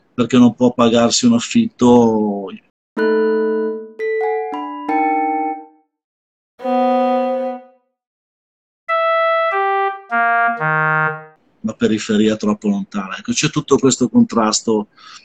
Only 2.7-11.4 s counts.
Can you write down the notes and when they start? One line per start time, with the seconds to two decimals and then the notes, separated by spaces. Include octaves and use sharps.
2.97 A3 A#3 D#4 A4 B5 F#6
3.99 A4 B6
4.21 F#5 G#5
4.52 D4 B5
4.88 D4 D#4 A#4 G5 A5 C#7
6.63 B3 C5
8.88 E5
9.51 G4
10.11 A#3
10.59 D#3